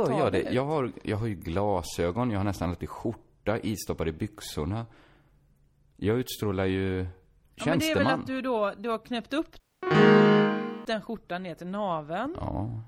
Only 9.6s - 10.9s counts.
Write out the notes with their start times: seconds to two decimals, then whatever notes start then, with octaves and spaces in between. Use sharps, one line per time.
9.83 F#4
9.87 F4
9.91 D#3
9.95 G#3
9.99 A#3